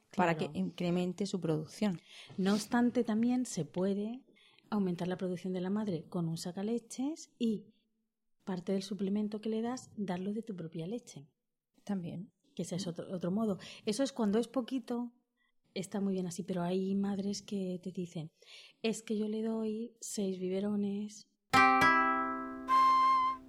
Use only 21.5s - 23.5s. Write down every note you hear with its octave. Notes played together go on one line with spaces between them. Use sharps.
C4 G4
E4
C6